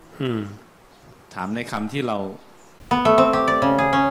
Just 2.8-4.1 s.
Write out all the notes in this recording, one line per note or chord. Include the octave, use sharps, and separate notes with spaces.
B3
A3
C4
G4
D5
C#3
G#4
C#4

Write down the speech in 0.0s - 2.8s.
อืมถามในคำที่เรา